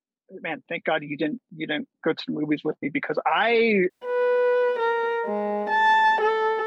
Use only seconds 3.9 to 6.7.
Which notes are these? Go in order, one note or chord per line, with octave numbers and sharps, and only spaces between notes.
B4
A#4
G#3
A5
A4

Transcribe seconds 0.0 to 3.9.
man, thank God you didn't you didn't go to the movies with me because I